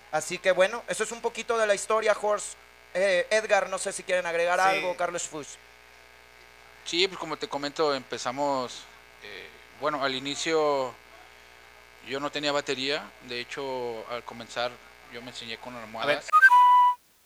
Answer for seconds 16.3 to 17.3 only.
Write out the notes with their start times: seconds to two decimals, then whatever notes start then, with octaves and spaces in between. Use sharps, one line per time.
16.33 D#6
16.42 G6
16.50 B5